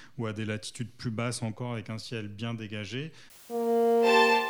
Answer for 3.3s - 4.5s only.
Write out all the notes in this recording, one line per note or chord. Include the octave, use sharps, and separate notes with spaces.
A#3
G4 C5 A5